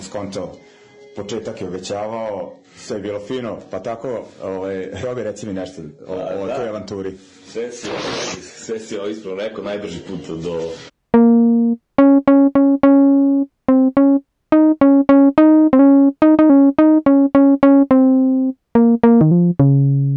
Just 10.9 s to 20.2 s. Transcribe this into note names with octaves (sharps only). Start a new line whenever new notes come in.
A#3
C#4
C#4
C#4
C#4
C4
C#4
D#4
C#4
C#4
D#4
C4
C#4
D#4
D#4
C#4
D#4
C#4
C#4
C#4
C4
A#3
A#3
D#3
F3
C#3